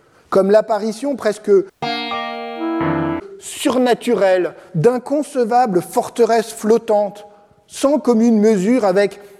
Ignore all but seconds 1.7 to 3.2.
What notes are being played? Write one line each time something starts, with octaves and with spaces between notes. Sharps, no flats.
A#3 D4 F5 F#5
A#4 D#5 G5 D6
E4
F2 D#3 E3 D4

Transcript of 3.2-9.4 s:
surnaturelle d'inconcevables forteresses flottantes, sans commune mesure avec